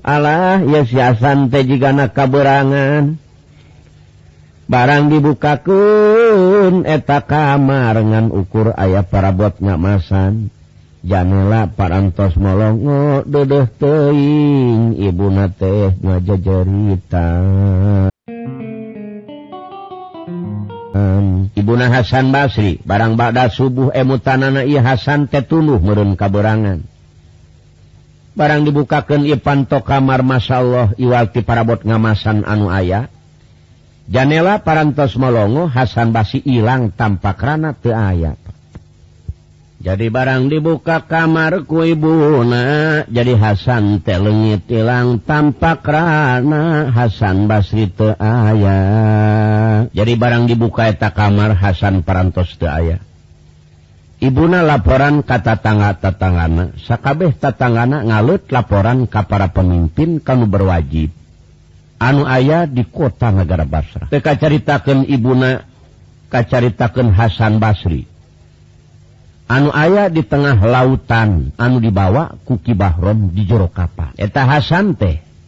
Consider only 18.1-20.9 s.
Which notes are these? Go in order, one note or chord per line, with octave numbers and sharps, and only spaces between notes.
A#3
C3
A3
G#3
D4
F#4
G4
F#4
E4
F3
G#2
A#4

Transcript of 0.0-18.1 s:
Allah ya siasan teh jika na kaberangan. Barang dibukakan eta kamar ngan ukur ayah para buat ngamasan janela parantos molongo dedeh teing ibu na teh ngajajaritan.